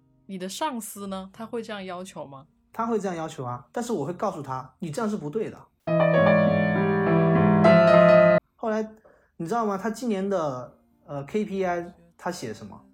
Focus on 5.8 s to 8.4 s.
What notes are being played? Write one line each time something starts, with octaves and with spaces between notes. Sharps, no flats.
E3 D#5
D5
G#2 C#5
D5
G#2
G3
E3
G#2
F3 E5
D#5
F3
D#5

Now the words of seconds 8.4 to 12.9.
后来你知道吗？他今年的呃 KPI 他写什么？